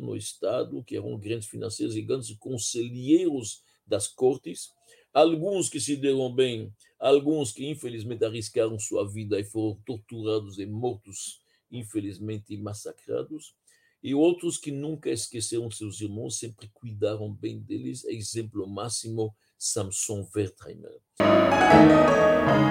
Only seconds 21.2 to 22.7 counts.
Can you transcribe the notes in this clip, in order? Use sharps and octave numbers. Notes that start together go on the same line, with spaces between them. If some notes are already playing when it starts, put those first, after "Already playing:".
Already playing: G#1 G#2 F#3 C#4 E4 D#5
G#5
F#5
E2 D#3 A3 D#4 E5
D#5
C#5
C#3 G#3 D#4